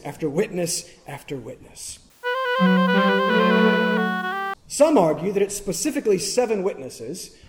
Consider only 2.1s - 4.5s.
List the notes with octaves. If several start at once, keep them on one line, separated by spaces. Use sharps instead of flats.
B4
C5
B4
F#3 C5
B4
C5
B4
G3 C5
B4
C5
F#3 A3 B4
C5
B4
F#4
F#4
G4